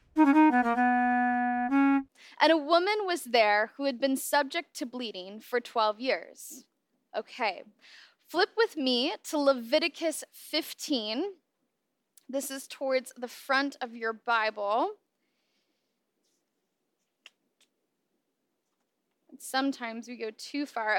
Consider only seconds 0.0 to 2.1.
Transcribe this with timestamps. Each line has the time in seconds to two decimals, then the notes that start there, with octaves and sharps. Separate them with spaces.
0.16 D#4
0.25 C#4
0.33 D#4
0.51 B3
0.63 A#3
0.75 B3
1.69 C#4